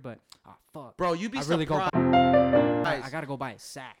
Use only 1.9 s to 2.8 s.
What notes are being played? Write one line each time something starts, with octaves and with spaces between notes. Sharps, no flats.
F2 C3 F3 C4
F5
D5
A#2 A#3 D4 D5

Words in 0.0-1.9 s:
but oh fuck, Bro, you'd be I really go buy.